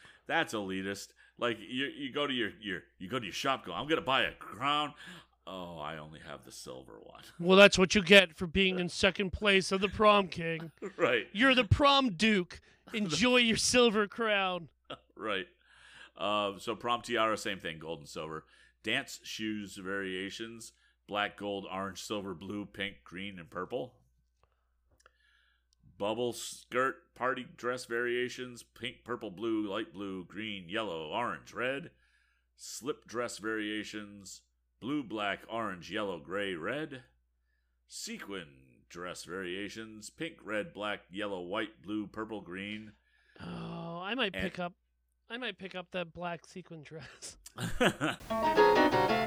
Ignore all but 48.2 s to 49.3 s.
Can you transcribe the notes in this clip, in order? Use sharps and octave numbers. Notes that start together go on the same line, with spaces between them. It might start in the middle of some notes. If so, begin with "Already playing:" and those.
A3
G#3 D#4 A#5
F3 C4 C#4 G#4 B4 A#5
B3 C4 D4 D#4 F#4
A#2 C#3 G3 F#4 C5 A#5
D2 C3 A3 F5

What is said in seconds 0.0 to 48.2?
that's elitist. Like you you go to your your you go to your shop go, I'm going to buy a crown. Oh, I only have the silver one. Well, that's what you get for being in second place of the prom king. right. You're the prom duke. Enjoy your silver crown. Right. Uh, so prom tiara, same thing, gold and silver. Dance shoes variations: black, gold, orange, silver, blue, pink, green, and purple. Bubble skirt party dress variations: pink, purple, blue, light blue, green, yellow, orange, red. Slip dress variations: blue, black, orange, yellow, gray, red. Sequin dress variations: pink, red, black, yellow, white, blue, purple, green. Oh, I might And- pick up. I might pick up that black sequin dress.